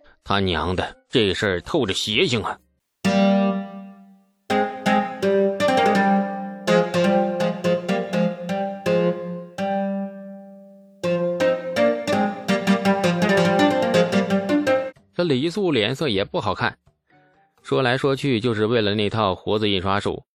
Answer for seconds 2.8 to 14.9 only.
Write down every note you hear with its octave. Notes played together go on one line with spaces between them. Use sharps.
G3 A#3
G#3 C4
G#3 C4
G3
D4
C4
A#3
G#3
G3
F3 G#3
F3
G3
F3 G#3
F3 G#3
G3 A#3
F3 G#3
G3
F3 G#3
G3
F3
C4 D#4
A#3 D4
D4
G#3 C4
G3 A#3
G3 A#3
G3
F3
G#3
G3
F3
G3
D4
C4
A#3
F3 G#3
G3 A#3
G3
D4 F4
C4 D#4